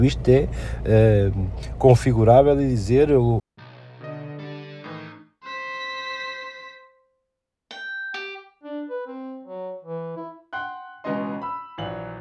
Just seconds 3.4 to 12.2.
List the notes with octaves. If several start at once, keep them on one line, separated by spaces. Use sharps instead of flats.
B1
B2 D3 D#5
G3 D4 A4
A2 D#3 E3 D#4
C5 B6
G5
G4
D4
B4
C4
F#3
E3
E4
F#5 G5 C6 F#6
C#2 B2 E3 C#4 D#5 C6
B5 E6
A#1 E3 F#3 F5 F#7